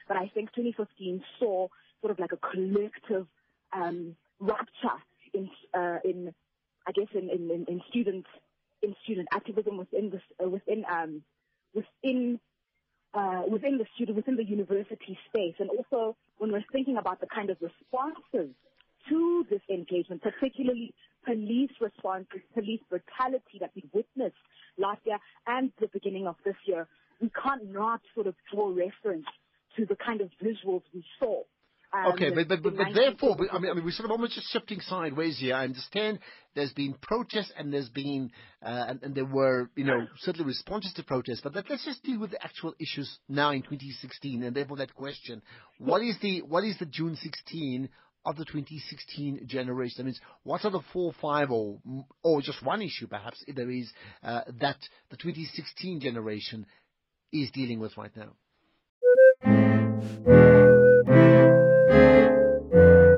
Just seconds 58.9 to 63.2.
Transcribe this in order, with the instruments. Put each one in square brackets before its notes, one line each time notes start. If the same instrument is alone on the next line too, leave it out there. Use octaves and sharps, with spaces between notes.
[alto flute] B4
C5
[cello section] A2 G#3 C4
[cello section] E2 B2 G#3 D4 [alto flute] B4
[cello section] C3 E3 A3 E4 [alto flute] C5
[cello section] D2 D3 A3 C4 G#4
[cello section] F2 D3 F3 [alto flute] B4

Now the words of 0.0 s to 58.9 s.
But I think 2015 saw sort of like a collective um, rupture in, uh, in, I guess, in, in, in student, in student activism within this, uh, within, um, within, uh, within the student, within the university space. And also when we're thinking about the kind of responses to this engagement, particularly police responses, police brutality that we witnessed last year and the beginning of this year, we can't not sort of draw reference to the kind of visuals we saw Um, Okay, but, but, but, but therefore, 1976. I mean, I mean, we're sort of almost just shifting sideways here. I understand there's been protests and there's been, uh, and, and there were, you know, certainly responses to protests, but let, let's just deal with the actual issues now in 2016 and therefore that question. What is the, what is the June 16 of the 2016 generation? That means what are the four, five or, or just one issue perhaps, if there is, uh, that the 2016 generation is dealing with right now?